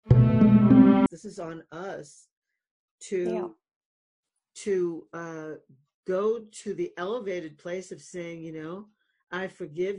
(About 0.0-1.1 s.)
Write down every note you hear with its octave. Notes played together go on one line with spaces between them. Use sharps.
B2 A3
G#3
G3 C4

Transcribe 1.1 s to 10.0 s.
This is on us to yeah. to uh, go to the elevated place of saying, you know, I forgive